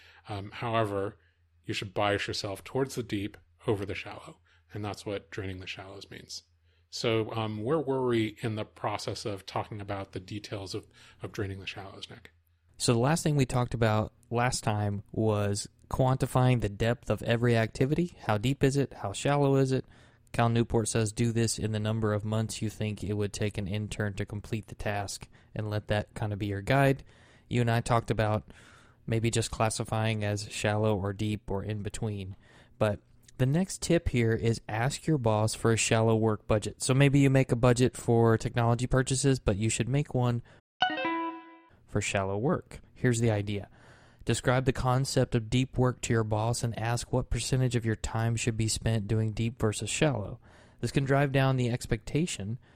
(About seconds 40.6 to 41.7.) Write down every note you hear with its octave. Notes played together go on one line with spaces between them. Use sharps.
F#5
D#4
C5
E4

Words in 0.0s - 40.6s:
Um, however, you should bias yourself towards the deep over the shallow. And that's what draining the shallows means. So, um, where were we in the process of talking about the details of, of draining the shallows, Nick? So, the last thing we talked about last time was quantifying the depth of every activity. How deep is it? How shallow is it? Cal Newport says do this in the number of months you think it would take an intern to complete the task and let that kind of be your guide. You and I talked about maybe just classifying as shallow or deep or in between. But the next tip here is ask your boss for a shallow work budget. So maybe you make a budget for technology purchases, but you should make one